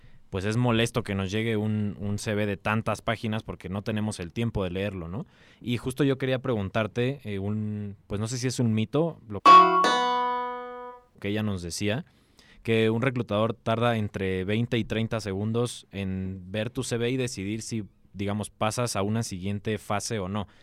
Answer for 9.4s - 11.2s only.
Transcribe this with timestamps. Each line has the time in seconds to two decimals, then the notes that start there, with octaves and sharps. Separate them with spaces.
9.46 E4 F#4 F5 C#6
9.84 B3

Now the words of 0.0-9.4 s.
pues es molesto que nos llegue un, un, CV de tantas páginas porque no tenemos el tiempo de leerlo, ¿no? Y justo yo quería preguntarte, eh, un, pues no sé si es un mito lo